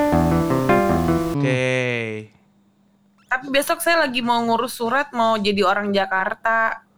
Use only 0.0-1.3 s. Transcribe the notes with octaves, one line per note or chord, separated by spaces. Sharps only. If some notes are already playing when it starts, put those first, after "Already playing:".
Already playing: D4
E2
E3
C3
G3 F4
E2
E3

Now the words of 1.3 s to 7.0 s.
Oke. Tapi besok saya lagi mau ngurus surat mau jadi orang Jakarta.